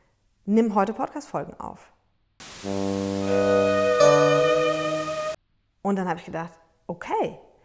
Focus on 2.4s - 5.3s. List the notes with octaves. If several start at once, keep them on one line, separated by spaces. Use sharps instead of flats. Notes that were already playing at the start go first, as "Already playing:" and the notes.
G2
B4 D#5
D3 D5
D#3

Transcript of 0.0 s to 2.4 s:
nimm heute Podcast-Folgen auf.